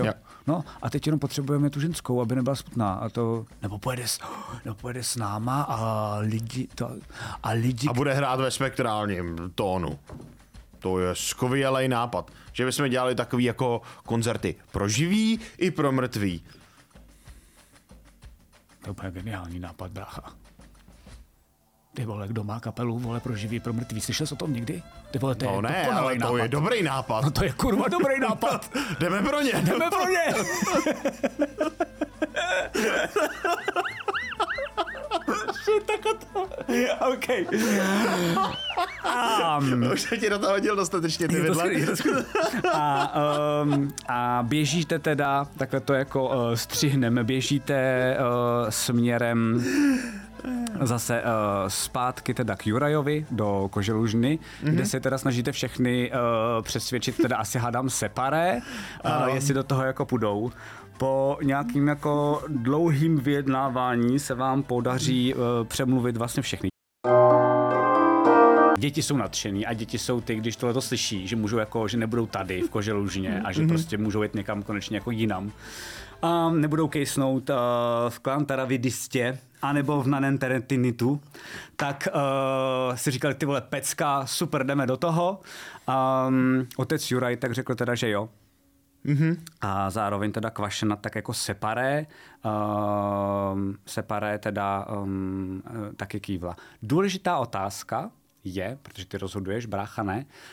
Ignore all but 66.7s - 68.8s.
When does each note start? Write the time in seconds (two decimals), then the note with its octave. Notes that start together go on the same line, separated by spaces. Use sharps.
67.04 B2 G5 C6
67.30 D4
67.70 G4 G#4 C5
67.95 E4
68.25 A#3 D4 G4 G5
68.56 D#4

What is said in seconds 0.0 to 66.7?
Jo. No a teď jenom potřebujeme tu ženskou, aby nebyla smutná. A to, nebo pojede, s, nebo pojede s náma a lidi, to, a lidi, A bude hrát ve spektrálním tónu. To je skvělý nápad. Že bychom dělali takový jako koncerty pro živý i pro mrtvý. to je úplně geniální nápad, brácha. Ty vole, kdo má kapelu, vole, pro živý, pro mrtvý. Slyšel jsi o tom někdy? Ty vole, to je No ne, dokonalý ale to nápad. je dobrý nápad. No to je kurva dobrý nápad. Jdeme pro ně. Jdeme pro ně. Tak to. OK. Um, Už jsem ti do toho hodil dostatečně ty je vidla. je. A, um, a běžíte teda, takhle to jako uh, střihneme, běžíte uh, směrem zase uh, zpátky teda k Jurajovi do Koželužny, mm-hmm. kde se teda snažíte všechny uh, přesvědčit, teda asi hádám separé, uh, jestli do toho jako půjdou. Po nějakým jako dlouhým vyjednávání se vám podaří uh, přemluvit vlastně všechny.